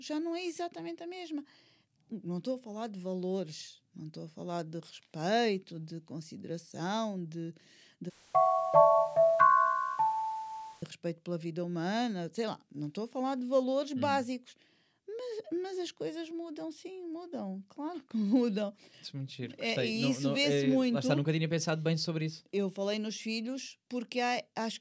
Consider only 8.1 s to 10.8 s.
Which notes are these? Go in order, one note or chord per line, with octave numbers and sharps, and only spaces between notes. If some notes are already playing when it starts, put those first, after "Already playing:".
E5 F#5 C#6
D5 E5 A5 C#6
E5
C6 C#6 F#6 G6
A5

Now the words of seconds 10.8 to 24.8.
respeito pela vida humana, sei lá, não estou a falar de valores básicos. Mas, mas as coisas mudam, sim, mudam, claro que mudam. Isso é muito giro. É, e isso vê-se eh, muito. Lá está, nunca tinha pensado bem sobre isso. Eu falei nos filhos porque há- acho